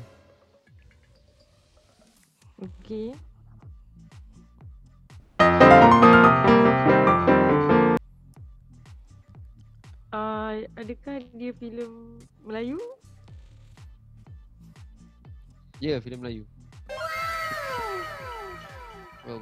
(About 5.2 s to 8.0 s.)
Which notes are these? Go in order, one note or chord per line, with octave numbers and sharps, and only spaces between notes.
F2 D#5
D3 G3 C4 D#5
F5
A#2 A#5
C6
F3 A#3 D#6
F6
C3 D#6
G3 A#3
C3
D#3 G3 C4
F2 D6
D#3 G3 C4
D3
F3 A#3